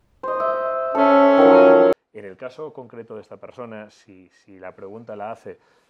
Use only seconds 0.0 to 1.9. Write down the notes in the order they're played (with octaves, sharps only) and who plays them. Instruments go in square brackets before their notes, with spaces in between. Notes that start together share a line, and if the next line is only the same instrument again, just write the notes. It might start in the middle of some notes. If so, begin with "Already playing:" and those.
[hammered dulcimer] C5 D#5
E5
[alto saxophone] C#4 [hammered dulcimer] A4 E5
[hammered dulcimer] D#3 F3 F#3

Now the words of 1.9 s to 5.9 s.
En el caso concreto de esta persona, si, si la pregunta la hace